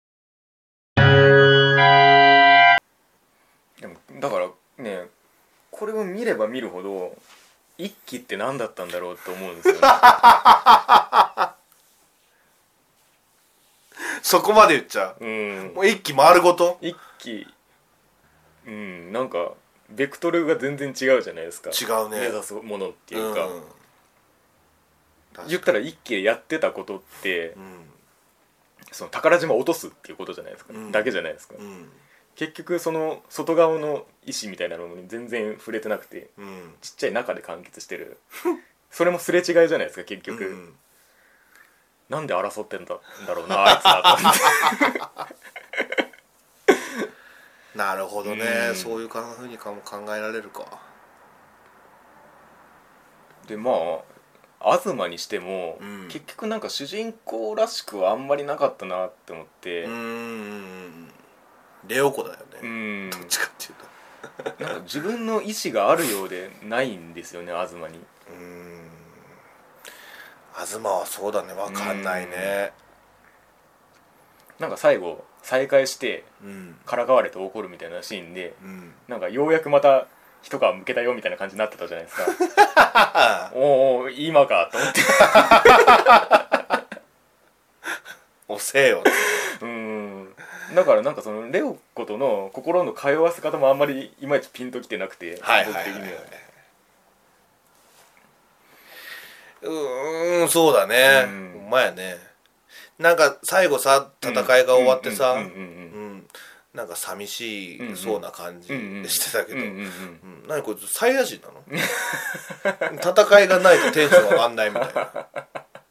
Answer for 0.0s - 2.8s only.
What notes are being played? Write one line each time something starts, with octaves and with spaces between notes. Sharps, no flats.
C#3 F#6 G#6
F5 G5 B5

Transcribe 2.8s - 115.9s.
でもだからねこれを見れば見るほど一期って何だったんだろうと思うんですよね。そこまで言っちゃう。うん。もう一気丸ごと？一期うんなんかベクトルが全然違うじゃないですか。違うね。目指すものっていうか、ん。確かに。言ったら一期でやってたことってうん。その宝島を落とすっていうことじゃないですか、うん。だけじゃないですか、うん。結局その外側の意志みたいなのに全然触れてなくてうん。ちっちゃい中で完結してる。それもすれ違いじゃないですか結局、うん。なんで争ってんだんだろうなあいつらと思ってなるほどね、うん。そういうかふうにかも考えられるか。でまあ東にしても、うん。結局なんか主人公らしくはあんまりなかったなって思って。うーんレオコだよね、うん。どっちかっていうと。なんか自分の意志があるようでないんですよね東に。うーん。東はそうだね。わかんないね。なんか最後再会してうん。からかわれて怒るみたいなシーンでうん。なんかようやくまた一皮むけたよみたいな感じになってたじゃないですか。おうおう今かと思って。遅えようん。だからなんかそのレオ子との心の通わせ方もあんまりいまいちピンときてなくて僕的には、うーんそうだね。うん。ほんまやねなんか最後さ戦いが終わってさなんか寂しいそうな感じしてたけど、何こいつサイヤ人なの？戦いがないとテンション上がんないみたいな。